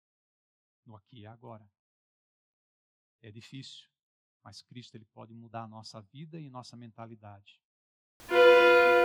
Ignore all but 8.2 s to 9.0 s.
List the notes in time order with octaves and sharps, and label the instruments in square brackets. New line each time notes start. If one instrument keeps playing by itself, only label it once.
[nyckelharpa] F4 B4